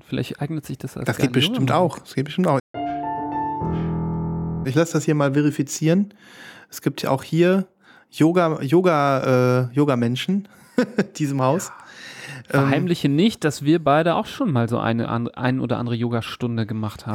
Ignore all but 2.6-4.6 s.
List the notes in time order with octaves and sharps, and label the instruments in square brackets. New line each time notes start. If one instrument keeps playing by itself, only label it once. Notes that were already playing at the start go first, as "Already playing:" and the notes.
[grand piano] D3 F5
A5
D3
A5
E1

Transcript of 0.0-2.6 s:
Vielleicht eignet sich das als Das geht bestimmt auch. Das geht bestimmt auch.